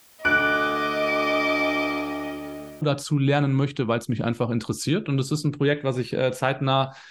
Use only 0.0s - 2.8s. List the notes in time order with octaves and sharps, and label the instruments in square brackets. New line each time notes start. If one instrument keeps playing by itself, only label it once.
[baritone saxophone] D2 [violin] D#5 [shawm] D6 [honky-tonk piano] F#6 D7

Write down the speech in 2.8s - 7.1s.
dazu lernen möchte, weil es mich einfach interessiert. Und es ist ein Projekt, was ich äh, zeitnah